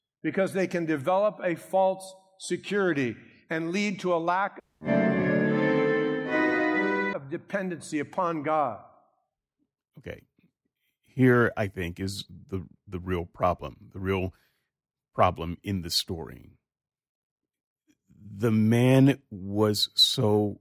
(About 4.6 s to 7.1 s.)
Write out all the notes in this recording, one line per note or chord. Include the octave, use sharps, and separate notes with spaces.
D#2 C#3 F#3 A3 C5 D5
D2 B2 D4 C#5
D#3 B3 C4 A4
D#4 F4 F#4 B4 D#5
G3 B4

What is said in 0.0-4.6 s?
because they can develop a false security and lead to a lack